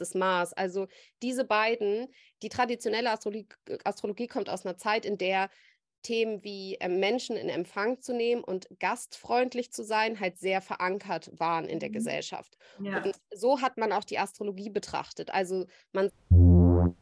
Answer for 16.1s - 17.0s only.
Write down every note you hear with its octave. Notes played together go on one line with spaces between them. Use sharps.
F2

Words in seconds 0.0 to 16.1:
des Mars. Also diese beiden, die traditionelle Astrologie, Astrologie kommt aus einer Zeit, in der Themen wie äh, Menschen in Empfang zu nehmen und gastfreundlich zu sein, halt sehr verankert waren in der mhm. Gesellschaft. Ja. Und so hat man auch die Astrologie betrachtet. Also man